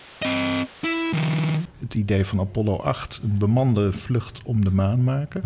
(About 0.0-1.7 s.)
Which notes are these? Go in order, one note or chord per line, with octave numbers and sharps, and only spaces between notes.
C4 D#5
E4
D#3 F3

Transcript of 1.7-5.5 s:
het idee van Apollo 8... een bemande vlucht om de maan maken.